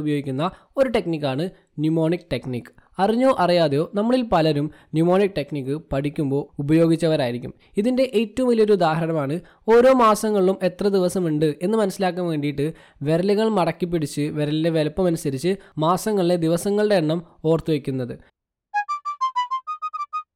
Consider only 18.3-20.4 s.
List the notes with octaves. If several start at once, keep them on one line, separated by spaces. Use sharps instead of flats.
G#5
D6
D6
C6
B5
C6
D#6
D#6
D#6
D6
D#6